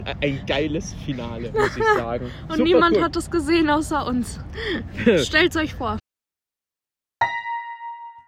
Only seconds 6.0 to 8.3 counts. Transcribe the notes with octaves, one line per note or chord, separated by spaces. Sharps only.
A#5 A#6 B6